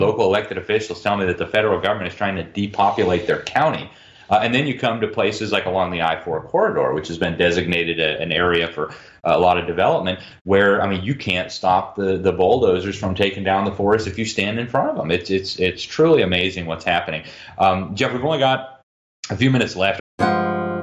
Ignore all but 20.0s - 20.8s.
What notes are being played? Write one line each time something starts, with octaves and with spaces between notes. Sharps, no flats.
G2 F3 G#3 F#5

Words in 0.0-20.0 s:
local elected officials tell me that the federal government is trying to depopulate their county uh, and then you come to places like along the I 4 corridor, which has been designated a, an area for a lot of development, where, I mean, you can't stop the, the bulldozers from taking down the forest if you stand in front of them. It's, it's, it's truly amazing what's happening. Um, Jeff, we've only got a few minutes left.